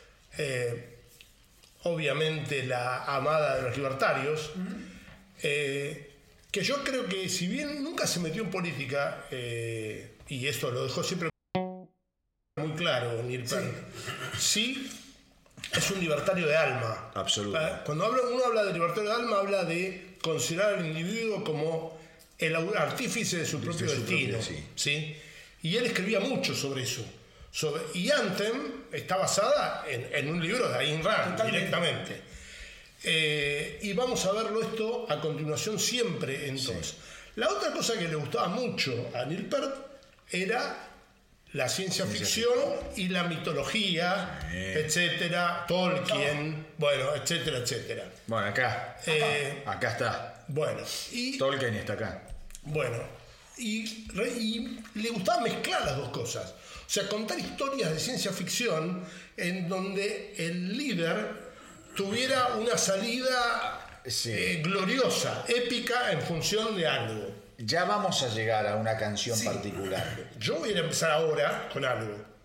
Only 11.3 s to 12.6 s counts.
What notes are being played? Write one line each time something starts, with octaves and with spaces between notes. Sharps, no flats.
F#3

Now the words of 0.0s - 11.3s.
Eh, obviamente la amada de los libertarios. eh, que yo creo que si bien nunca se metió en política, eh, y esto lo dejó siempre